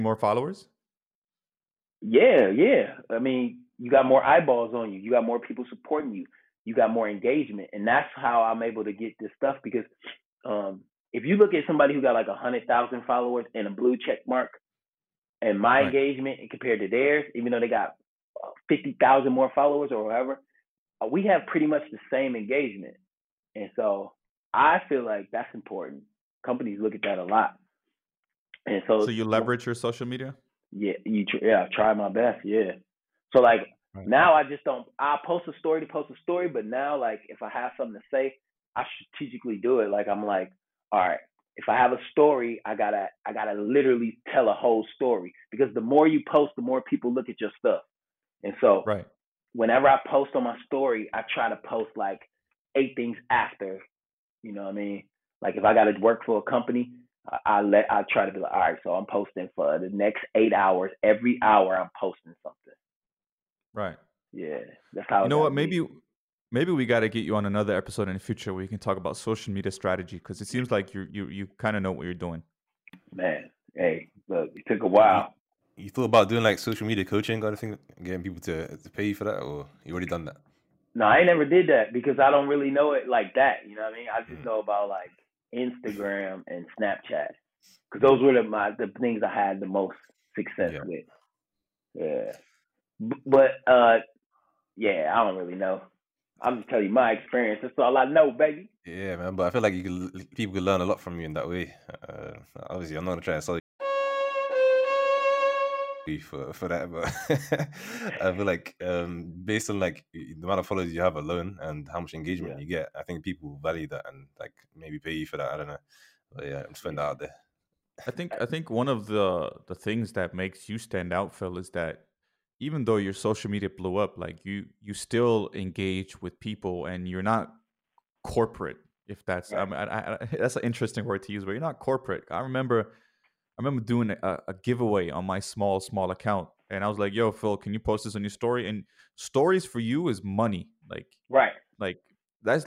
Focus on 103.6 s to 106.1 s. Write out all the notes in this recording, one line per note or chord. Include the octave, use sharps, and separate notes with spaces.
C#5
C5
C#5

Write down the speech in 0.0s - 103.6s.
more followers? Yeah, yeah. I mean, you got more eyeballs on you. You got more people supporting you. You got more engagement, and that's how I'm able to get this stuff. Because um, if you look at somebody who got like a hundred thousand followers and a blue check mark, and my right. engagement compared to theirs, even though they got fifty thousand more followers or whatever, uh, we have pretty much the same engagement, and so I feel like that's important. Companies look at that a lot, and so so you leverage your social media. Yeah, you yeah, try my best. Yeah, so like right. now I just don't. I post a story to post a story, but now like if I have something to say, I strategically do it. Like I'm like, all right, if I have a story, I gotta I gotta literally tell a whole story because the more you post, the more people look at your stuff. And so right. whenever I post on my story, I try to post like eight things after. You know what I mean? Like if I gotta work for a company, I, I let I try to be like, all right, so I'm posting for the next eight hours. Every hour I'm posting something. Right. Yeah. That's how You know what, maybe maybe we got to get you on another episode in the future where you can talk about social media strategy because it seems like you you you kind of know what you're doing. Man, hey, look, it took a while. You, you thought about doing like social media coaching, got to think getting people to, to pay you for that, or you already done that? No, I never did that because I don't really know it like that. You know what I mean? I just mm. know about like Instagram and Snapchat because those were the my the things I had the most success yeah. with. Yeah, but uh, yeah, I don't really know. I'm just telling you my experience. That's all I know, baby. Yeah, man. But I feel like you can, people can learn a lot from you in that way. Uh, obviously, I'm not gonna try to sell